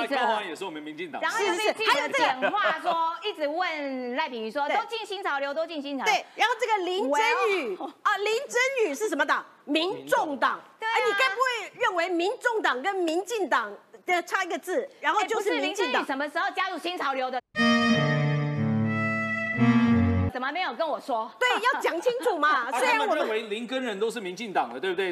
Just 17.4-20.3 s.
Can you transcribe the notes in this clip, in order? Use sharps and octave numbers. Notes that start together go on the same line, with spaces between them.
A#3 D#5
D3
A2
E5
B2 A#3
F#2